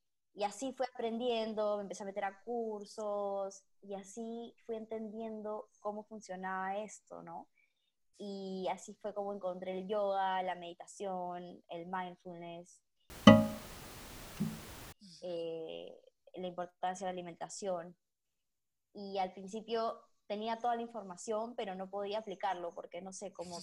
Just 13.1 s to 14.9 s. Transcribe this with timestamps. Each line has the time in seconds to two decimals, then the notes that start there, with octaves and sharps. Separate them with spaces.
13.27 C#4 D#5 B5